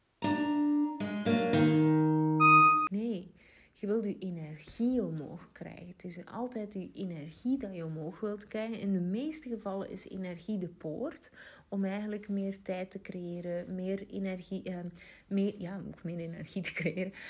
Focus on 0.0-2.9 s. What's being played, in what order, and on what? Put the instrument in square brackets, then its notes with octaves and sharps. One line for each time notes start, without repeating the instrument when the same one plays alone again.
[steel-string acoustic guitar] D4 A#5
G#3
F#3 A#3 D4
D#3
[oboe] D#6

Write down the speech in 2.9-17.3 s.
Nee, je wilt je energie omhoog krijgen. Het is altijd je energie dat je omhoog wilt krijgen. In de meeste gevallen is energie de poort om eigenlijk meer tijd te creëren, meer energie, eh, ja, ook meer energie te creëren